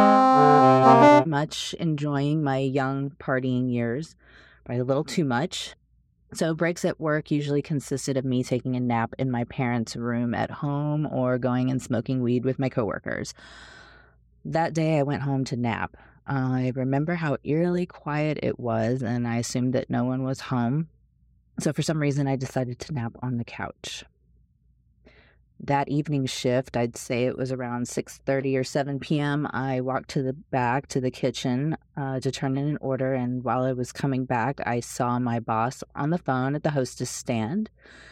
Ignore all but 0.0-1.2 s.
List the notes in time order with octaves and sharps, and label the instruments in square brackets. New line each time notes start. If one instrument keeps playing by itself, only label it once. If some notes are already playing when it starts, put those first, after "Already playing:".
Already playing: [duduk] G#3 [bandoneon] C4
[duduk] D3
C3
[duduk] C3 [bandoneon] A#3
[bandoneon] D4
[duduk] C3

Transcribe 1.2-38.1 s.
much enjoying my young partying years, probably a little too much. So, breaks at work usually consisted of me taking a nap in my parents' room at home or going and smoking weed with my coworkers. That day, I went home to nap. I remember how eerily quiet it was, and I assumed that no one was home. So, for some reason, I decided to nap on the couch. That evening shift i'd say it was around 6.30 or 7 p.m i walked to the back to the kitchen uh, to turn in an order and while i was coming back i saw my boss on the phone at the hostess stand.